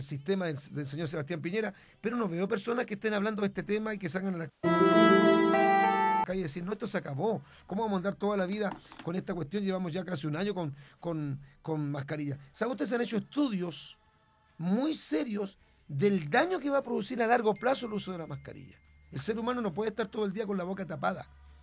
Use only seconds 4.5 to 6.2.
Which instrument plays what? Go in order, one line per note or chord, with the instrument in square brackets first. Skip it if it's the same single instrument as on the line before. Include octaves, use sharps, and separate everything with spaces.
[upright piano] F3 [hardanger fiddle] E4
[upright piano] G3
[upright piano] A3 [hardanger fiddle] E4
[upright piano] G3
[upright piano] G3 [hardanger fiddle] E4
[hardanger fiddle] G4
A4